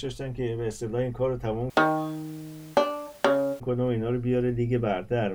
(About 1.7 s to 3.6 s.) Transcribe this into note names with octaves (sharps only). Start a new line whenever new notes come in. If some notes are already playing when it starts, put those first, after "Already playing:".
D#3
D4
C#3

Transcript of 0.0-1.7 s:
داشتن که به اصطلاح این کار رو تموم